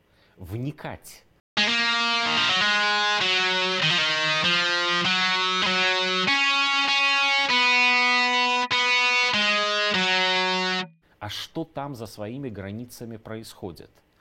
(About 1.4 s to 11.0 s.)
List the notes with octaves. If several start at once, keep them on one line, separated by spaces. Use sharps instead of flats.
G#3
A#3
D#3
F3
F#3
G#3
F#3
D#3
F3
D#3
F3
F#3
G#3
F#3
C#4
C#4
B3
B3
G#3
F#3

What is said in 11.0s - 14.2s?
а что там за своими границами происходит.